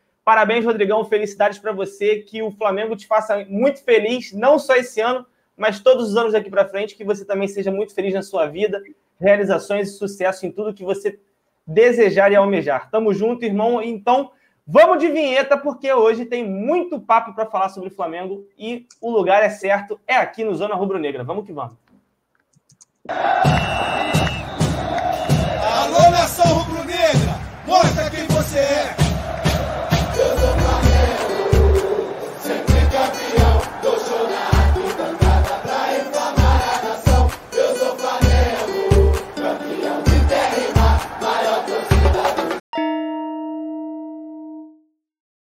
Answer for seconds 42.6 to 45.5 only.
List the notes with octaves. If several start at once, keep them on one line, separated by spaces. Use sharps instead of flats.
D#4 E5 A#5